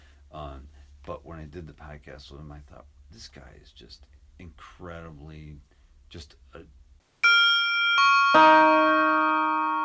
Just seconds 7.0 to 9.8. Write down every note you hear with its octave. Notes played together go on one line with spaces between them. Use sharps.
F6 D7
C#6
D#4